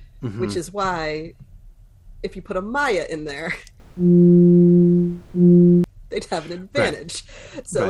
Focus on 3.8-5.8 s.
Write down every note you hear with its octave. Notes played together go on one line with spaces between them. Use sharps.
F3
F3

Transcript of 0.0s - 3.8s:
mm-hmm. which is why if you put a Maia in there,